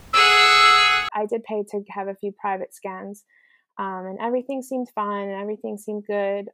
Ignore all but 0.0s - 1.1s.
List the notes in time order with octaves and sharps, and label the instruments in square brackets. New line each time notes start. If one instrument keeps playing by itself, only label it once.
[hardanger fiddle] G#4 F#5 [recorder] E6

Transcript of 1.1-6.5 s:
I did pay to have a few private scans, um, and everything seemed fine and everything seemed good.